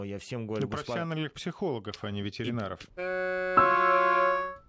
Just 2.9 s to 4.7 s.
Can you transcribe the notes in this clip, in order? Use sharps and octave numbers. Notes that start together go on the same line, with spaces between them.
F#3
F4 C#5 E6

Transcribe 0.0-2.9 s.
Я всем говорю... Ну, профессиональных психологов, а не ветеринаров.